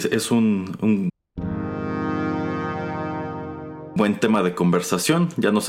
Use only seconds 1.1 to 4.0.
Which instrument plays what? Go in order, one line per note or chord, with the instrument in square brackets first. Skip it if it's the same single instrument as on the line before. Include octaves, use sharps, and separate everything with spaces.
[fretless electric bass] F2 G#2 [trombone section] C3 D#3 F3